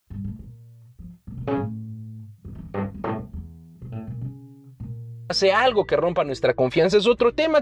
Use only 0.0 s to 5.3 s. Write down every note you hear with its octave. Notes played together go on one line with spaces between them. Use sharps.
G2
A2
A#2
F3
A#2
A#2
C#3
A2
F2
E3
F2
G2
F2
F2
A2
F2
E2
A#2
A2
A#2
C#3
A#2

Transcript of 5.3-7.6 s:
hace algo que rompa nuestra confianza es otro tema